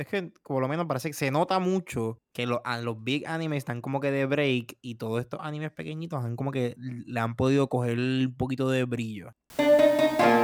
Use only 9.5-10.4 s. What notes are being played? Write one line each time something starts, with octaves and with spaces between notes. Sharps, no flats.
D4
D#4
D#4
A#2 F3 A#3 F4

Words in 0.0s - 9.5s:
Es que por lo menos parece que se nota mucho que los, los big animes están como que de break y todos estos animes pequeñitos han como que le han podido coger un poquito de brillo.